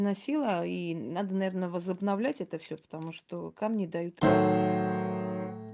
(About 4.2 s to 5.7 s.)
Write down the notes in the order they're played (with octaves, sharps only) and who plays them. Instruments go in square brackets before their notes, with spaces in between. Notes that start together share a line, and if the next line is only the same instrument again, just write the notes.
[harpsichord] A2 E5 C6 [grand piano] D#3 F#3 C5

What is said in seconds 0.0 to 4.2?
носила, и надо, наверное, возобновлять это все, потому что камни дают